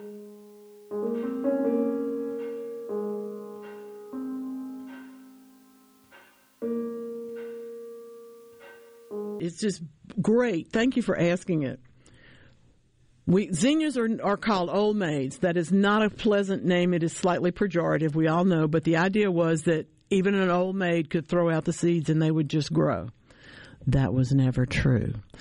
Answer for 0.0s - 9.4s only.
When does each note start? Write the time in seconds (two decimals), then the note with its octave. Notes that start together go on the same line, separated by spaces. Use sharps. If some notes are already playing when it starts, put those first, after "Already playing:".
Already playing: G#3
0.91 G#3
1.02 A#3
1.23 C4
1.44 C#4
1.65 A#3
2.89 G#3
4.13 C4
6.62 A#3
9.11 G#3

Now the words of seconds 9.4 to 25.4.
It's just great. Thank you for asking it. We, zinnias are, are called old maids. That is not a pleasant name. It is slightly pejorative. We all know. But the idea was that even an old maid could throw out the seeds and they would just grow. That was never true.